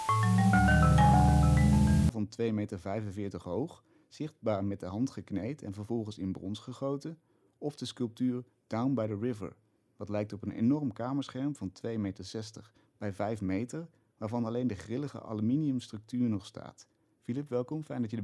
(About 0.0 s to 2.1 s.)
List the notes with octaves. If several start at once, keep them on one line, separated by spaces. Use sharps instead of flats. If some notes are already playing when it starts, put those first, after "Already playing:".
Already playing: A5
A2
F#3
G3
D2
D#3
C3
G3 G#5
D2
D#3
C3
G#3
F2
E3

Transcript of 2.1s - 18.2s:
van 2,45 meter hoog, zichtbaar met de hand gekneed en vervolgens in brons gegoten, of de sculptuur Down by the River, wat lijkt op een enorm kamerscherm van 2,60 meter bij 5 meter, waarvan alleen de grillige aluminiumstructuur nog staat. Filip, welkom, fijn dat je er